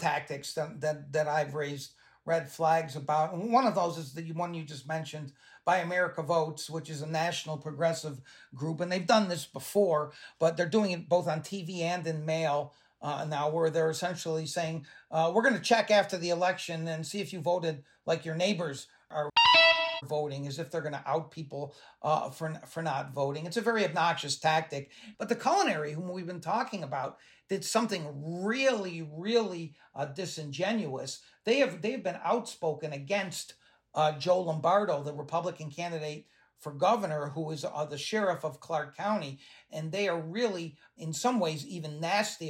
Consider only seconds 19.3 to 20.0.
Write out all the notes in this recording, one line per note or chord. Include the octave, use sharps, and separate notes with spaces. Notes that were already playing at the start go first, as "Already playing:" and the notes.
A#5
B5
E5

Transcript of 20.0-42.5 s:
voting, as if they're going to out people uh, for for not voting. It's a very obnoxious tactic. But the culinary, whom we've been talking about, did something really, really uh, disingenuous. They have they've been outspoken against uh, Joe Lombardo, the Republican candidate for governor, who is uh, the sheriff of Clark County, and they are really, in some ways, even nasty